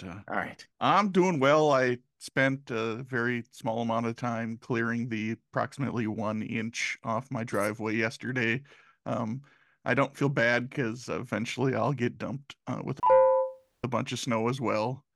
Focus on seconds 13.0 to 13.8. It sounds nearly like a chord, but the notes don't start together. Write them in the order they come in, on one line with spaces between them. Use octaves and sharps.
B5 A5 C5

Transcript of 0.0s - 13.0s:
Uh, All right. I'm doing well. I spent a very small amount of time clearing the approximately one inch off my driveway yesterday. Um, I don't feel bad because eventually I'll get dumped uh, with